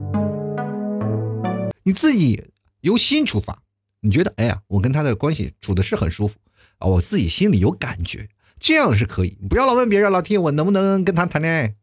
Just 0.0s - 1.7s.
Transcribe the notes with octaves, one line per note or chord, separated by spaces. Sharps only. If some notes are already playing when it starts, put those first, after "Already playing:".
Already playing: G2 D3
G#3
B3
A2
F#3 D5